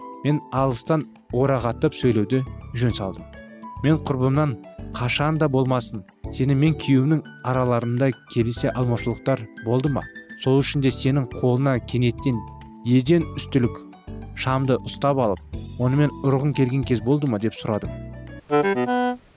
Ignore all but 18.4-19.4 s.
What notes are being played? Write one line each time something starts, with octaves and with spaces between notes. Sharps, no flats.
D3
G3
B2
B3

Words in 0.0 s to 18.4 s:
мен алыстан орағатып сөйлеуді жөн салдым. Мен құрбымнан қашан да болмасын сені мен күйеуімнің араларында келісе алмаушылықтар болды ма? Сол үшін де сенің қолына кенеттен еден үстілік шамды ұстап алып онымен ұрғың келген кез болды ма деп сұрадым.